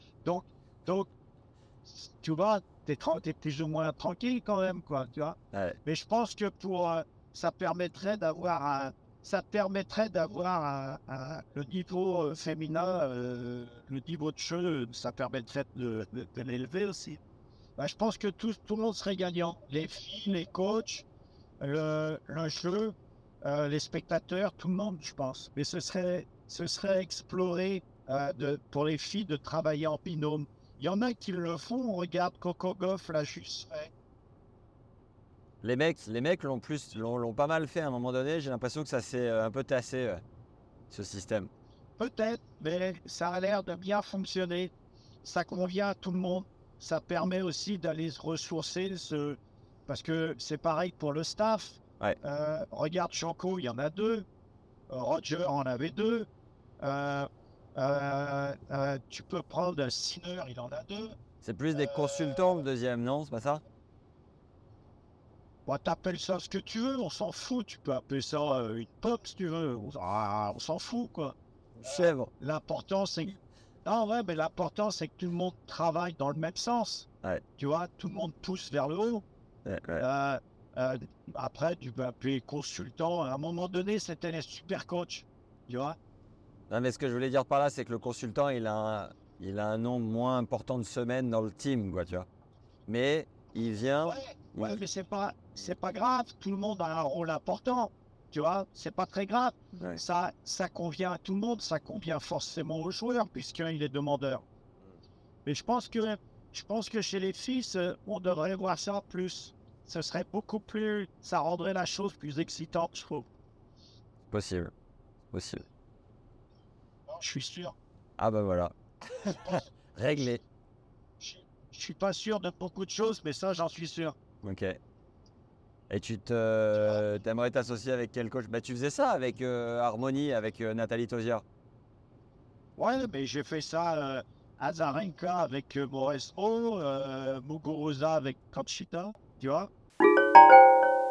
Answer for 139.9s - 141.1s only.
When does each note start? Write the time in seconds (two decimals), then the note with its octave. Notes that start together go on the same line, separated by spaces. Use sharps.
140.00 D#4 F4 G#4
140.17 C#5
140.35 D5 G5 A#5 C6
140.50 C5 G5
140.83 C#5